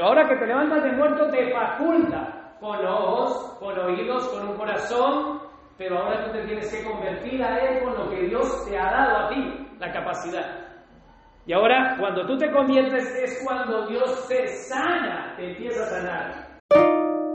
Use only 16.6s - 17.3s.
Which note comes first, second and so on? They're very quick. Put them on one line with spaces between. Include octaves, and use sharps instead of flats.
D5 D#4 F4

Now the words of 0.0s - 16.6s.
Ahora que te levantas de muerto te faculta con ojos, con oídos, con un corazón, pero ahora tú te tienes que convertir a Él con lo que Dios te ha dado a ti, la capacidad. Y ahora, cuando tú te conviertes, es cuando Dios te sana, te empieza a sanar